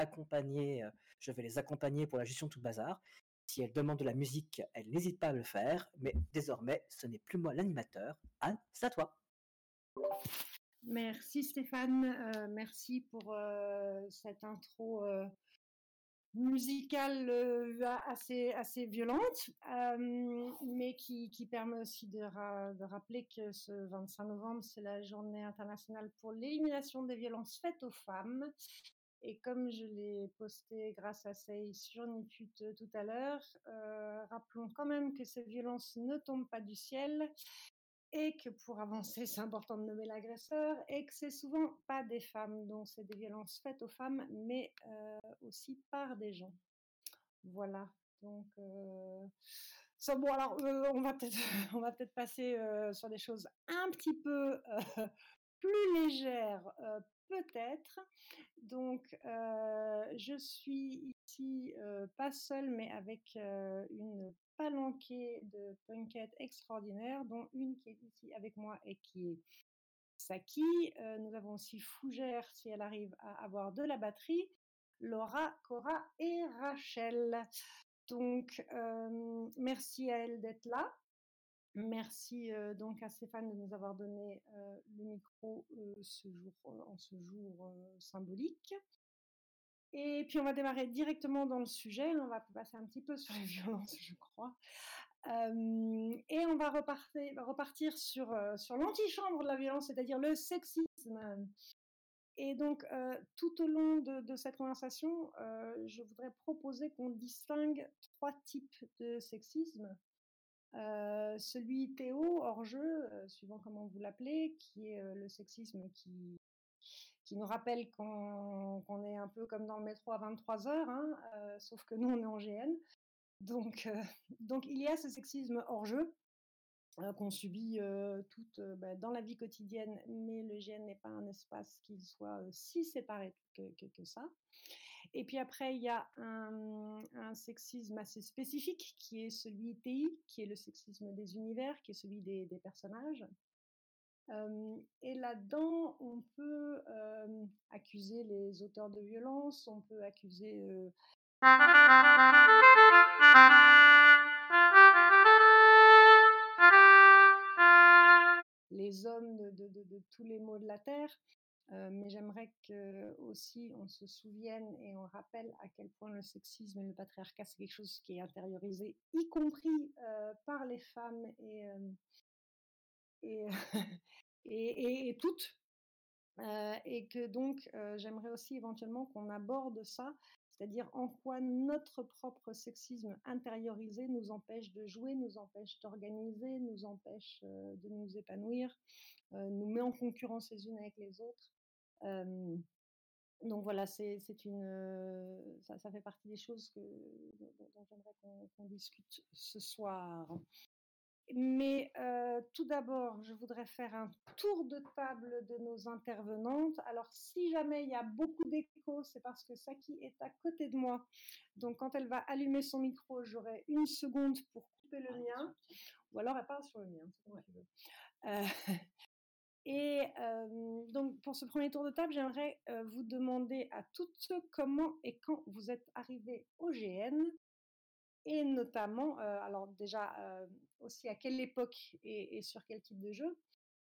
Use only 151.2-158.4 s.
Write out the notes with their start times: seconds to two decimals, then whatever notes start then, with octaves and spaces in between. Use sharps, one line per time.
151.44 C4
151.59 D4
151.67 F4
151.74 D4
151.88 C4
152.03 D4
152.17 C4
152.32 D4
152.47 A4
152.62 C5
152.76 A4
152.91 F4
153.21 D4
153.34 C4
153.49 D4
154.52 F4
154.74 G4
154.95 F4
155.10 G4
155.25 A4
155.39 A4
156.60 F4
156.71 G4
157.59 F4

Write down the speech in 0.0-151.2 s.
accompagner, euh, je vais les accompagner pour la gestion de tout bazar. Si elle demande de la musique, elle n'hésite pas à le faire. Mais désormais, ce n'est plus moi l'animateur. Anne, c'est à toi. Merci Stéphane, merci pour cette intro musicale euh, assez, assez violente, euh, mais qui, qui permet aussi de, de rappeler que ce 25 novembre, c'est la journée internationale pour l'élimination des violences faites aux femmes. Et comme je l'ai posté grâce à Sei sur Niput tout à l'heure, euh, rappelons quand même que ces violences ne tombent pas du ciel et que pour avancer, c'est important de nommer l'agresseur, et que c'est souvent pas des femmes, donc c'est des violences faites aux femmes, mais euh, aussi par des gens. Voilà. Donc, euh, bon, alors, euh, on va peut-être, on va peut-être passer sur des choses un petit peu plus légères, peut-être. Donc, je suis ici pas seule, mais avec une palanquée de punkettes extraordinaires, dont une qui est ici avec moi et qui est Saki. Euh, nous avons aussi Fougère, si elle arrive à avoir de la batterie, Laura, Cora et Rachel. Donc, euh, merci à elle d'être là. Merci euh, donc à Stéphane de nous avoir donné le micro ce jour, en ce jour symbolique. Et puis on va démarrer directement dans le sujet. On va passer un petit peu sur les violences, je crois. Euh, et on va repartir, sur, euh, sur l'antichambre de la violence, c'est-à-dire le sexisme. Et donc, euh, tout au long de, de cette conversation, je voudrais proposer qu'on distingue trois types de sexisme. Celui Théo, hors jeu, suivant comment vous l'appelez, qui est le sexisme qui, qui nous rappelle qu'on est un peu comme dans le métro à 23 heures, hein, euh, sauf que nous, on est en GN. Donc, euh, donc il y a ce sexisme hors jeu euh, qu'on subit euh, bah, dans la vie quotidienne, mais le GN n'est pas un espace qui soit si séparé que, que, ça. Et puis après, il y a un, un sexisme assez spécifique qui est celui TI, qui est le sexisme des univers, qui est celui des personnages. Et là-dedans, on peut accuser les auteurs de violence, on peut accuser